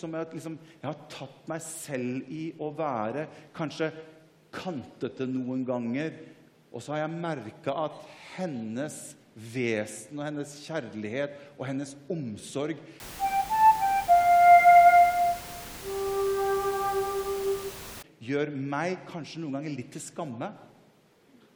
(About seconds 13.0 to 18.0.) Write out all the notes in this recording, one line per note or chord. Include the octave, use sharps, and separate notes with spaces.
G5
A5
G5
F5
G4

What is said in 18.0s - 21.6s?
gjør meg kanskje noen ganger litt til skamme.